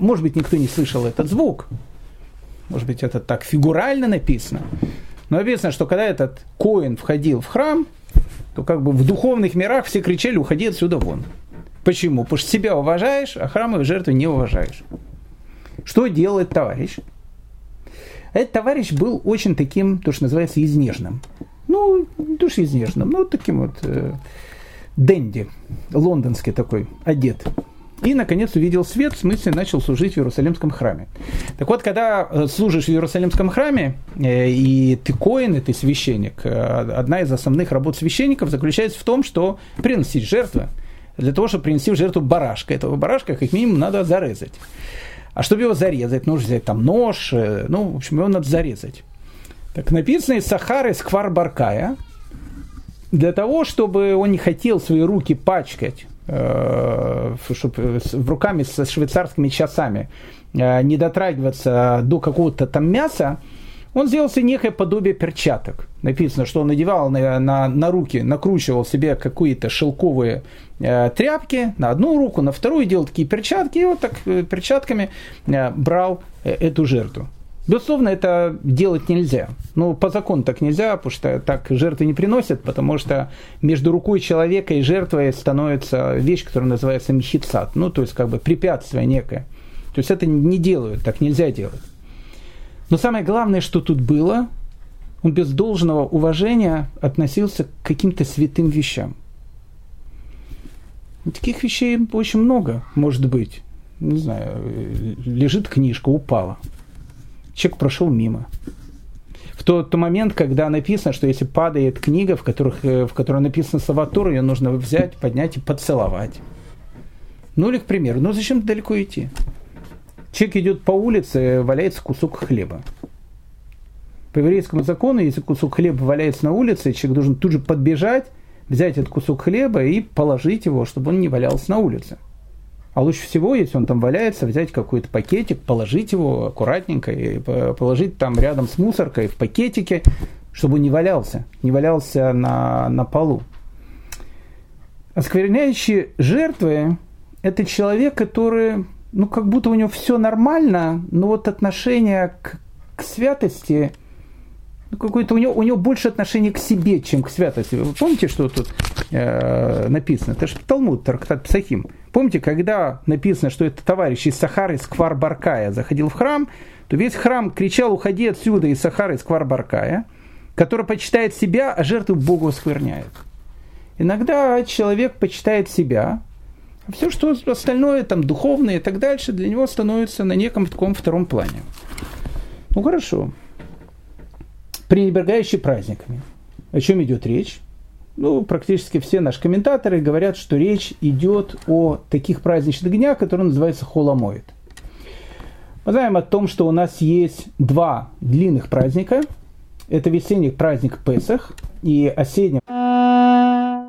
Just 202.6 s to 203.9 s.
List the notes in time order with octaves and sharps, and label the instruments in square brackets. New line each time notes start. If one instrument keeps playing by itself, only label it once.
[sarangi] B3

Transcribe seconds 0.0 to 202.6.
может быть, никто не слышал этот звук. Может быть, это так фигурально написано. Но написано, что когда этот Коин входил в храм, то как бы в духовных мирах все кричали, уходи отсюда вон. Почему? Потому что себя уважаешь, а храмовые жертвы не уважаешь. Что делает товарищ? Этот товарищ был очень таким, то, что называется, изнежным. Ну, душ изнежным, ну, таким вот э, денди, лондонский такой, одет. И, наконец, увидел свет, в смысле, начал служить в Иерусалимском храме. Так вот, когда э, служишь в Иерусалимском храме, э, и ты коин, и ты священник, э, одна из основных работ священников заключается в том, что приносить жертвы. Для того, чтобы принести в жертву барашка. Этого барашка, как минимум, надо зарезать. А чтобы его зарезать, нужно взять там нож, ну, в общем, его надо зарезать. Так написано из Сахары из Квар-Баркая, для того, чтобы он не хотел свои руки пачкать Э, чтобы в руками со швейцарскими часами э, не дотрагиваться до какого-то там мяса, он сделал себе некое подобие перчаток. Написано, что он надевал на, на, на руки, накручивал себе какие-то шелковые э, тряпки на одну руку, на вторую делал такие перчатки, и вот так э, перчатками э, брал э, эту жертву. Безусловно, это делать нельзя. Ну, по закону так нельзя, потому что так жертвы не приносят, потому что между рукой человека и жертвой становится вещь, которая называется мхицат, ну, то есть как бы препятствие некое. То есть это не делают, так нельзя делать. Но самое главное, что тут было, он без должного уважения относился к каким-то святым вещам. Таких вещей очень много, может быть. Не знаю, лежит книжка, упала– человек прошел мимо. В тот, момент, когда написано, что если падает книга, в, которых, э, в которой написано слова Торы, ее нужно взять, поднять и поцеловать. Ну или, к примеру, ну зачем далеко идти? Человек идет по улице, валяется кусок хлеба. По еврейскому закону, если кусок хлеба валяется на улице, человек должен тут же подбежать, взять этот кусок хлеба и положить его, чтобы он не валялся на улице. А лучше всего, если он там валяется, взять какой-то пакетик, положить его аккуратненько и положить там рядом с мусоркой в пакетике, чтобы он не валялся, не валялся на, на полу. Оскверняющие жертвы– это человек, который, ну, как будто у него все нормально, но вот отношение к, к святости– ну, какое-то у него, у него больше отношение к себе, чем к святости. Вы помните, что тут э, написано? Это же Талмуд, Тарктат Псахим. Помните, когда написано, что это товарищ из Сахары, из Квар-Баркая заходил в храм, то весь храм кричал, уходи отсюда из Сахары, из Квар-Баркая, который почитает себя, а жертву Богу оскверняет. Иногда человек почитает себя, все, что остальное, там, духовное и так дальше, для него становится на неком таком втором плане. Ну, хорошо пренебрегающий праздниками. О чем идет речь? Ну, практически все наши комментаторы говорят, что речь идет о таких праздничных днях, которые называются холомоид. Мы знаем о том, что у нас есть два длинных праздника. Это весенний праздник Песах и осенний